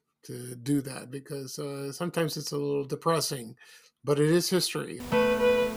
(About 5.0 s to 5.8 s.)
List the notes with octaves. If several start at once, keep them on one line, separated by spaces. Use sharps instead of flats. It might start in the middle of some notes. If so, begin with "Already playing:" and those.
Already playing: B3
A3 B4
B4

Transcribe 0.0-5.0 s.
to do that because uh, sometimes it's a little depressing but it is history.